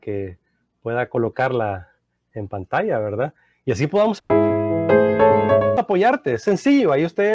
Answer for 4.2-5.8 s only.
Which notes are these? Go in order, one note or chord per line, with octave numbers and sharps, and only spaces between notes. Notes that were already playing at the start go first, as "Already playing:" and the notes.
G#2 E4 G#4
G#2
E3
A3 G#4 C5
E3
A4 C#5
G#2
G#2 C#5 E5
C#5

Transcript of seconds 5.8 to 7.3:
apoyarte. Es sencillo. Ahí usted